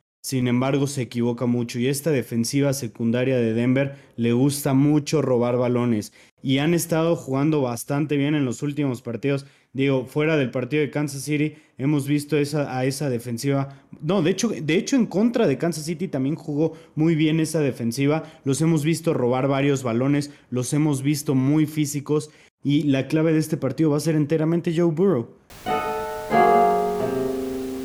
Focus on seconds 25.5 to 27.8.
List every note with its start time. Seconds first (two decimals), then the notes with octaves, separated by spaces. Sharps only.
25.66 A4 D#5 F#5
26.30 F#3 A#3 G#4 C5
27.00 C3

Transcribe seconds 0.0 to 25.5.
sin embargo, se equivoca mucho y esta defensiva secundaria de Denver le gusta mucho robar balones y han estado jugando bastante bien en los últimos partidos. Digo, fuera del partido de Kansas City hemos visto esa, a esa defensiva. No, de hecho, de hecho en contra de Kansas City también jugó muy bien esa defensiva. Los hemos visto robar varios balones, los hemos visto muy físicos y la clave de este partido va a ser enteramente Joe Burrow.